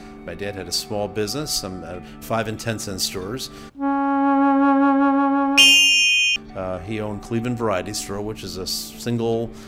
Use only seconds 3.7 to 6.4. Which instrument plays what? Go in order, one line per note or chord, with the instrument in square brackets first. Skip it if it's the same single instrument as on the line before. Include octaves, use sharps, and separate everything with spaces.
[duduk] C#4
[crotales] D#7 F7 G7